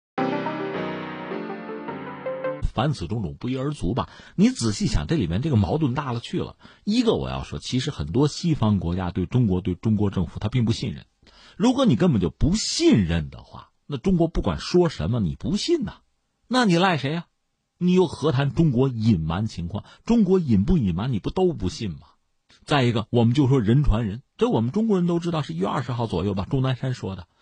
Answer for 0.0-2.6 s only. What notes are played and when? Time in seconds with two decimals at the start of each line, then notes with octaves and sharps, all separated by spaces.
0.18 C3 E3 G3 A#3 C4 C#4
0.32 D4
0.46 D#4
0.60 G4
0.74 F#2 D#3 F#3 B3 D#4 G#4
1.31 F3 A3 D4 G4
1.50 G4
1.69 A4
1.88 F#2 D3 G3 C4 A#4
2.07 B4
2.26 C5
2.44 D3 C5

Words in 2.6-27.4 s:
凡此种种，不一而足吧？你仔细想，这里面这个矛盾大了去了。一个我要说，其实很多西方国家对中国、对中国政府，他并不信任。如果你根本就不信任的话，那中国不管说什么，你不信呐。那你赖谁呀？你又何谈中国隐瞒情况？中国隐不隐瞒，你不都不信吗？再一个，我们就说人传人，这我们中国人都知道，是一月二十号左右吧，钟南山说的。